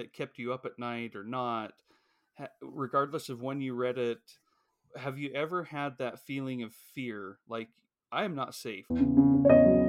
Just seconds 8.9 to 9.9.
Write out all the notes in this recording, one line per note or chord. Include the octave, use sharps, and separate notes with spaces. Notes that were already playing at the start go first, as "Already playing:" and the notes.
Already playing: E2
C#3
C#3
C#3
C#5
E2 D#5
F#3